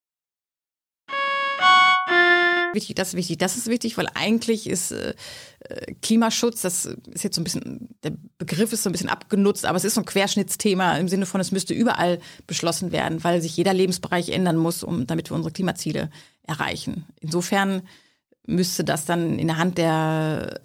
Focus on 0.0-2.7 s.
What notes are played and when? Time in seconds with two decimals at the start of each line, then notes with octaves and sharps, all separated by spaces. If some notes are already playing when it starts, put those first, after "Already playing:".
1.11 C#5
1.61 F#5 C#6
2.09 F4 A6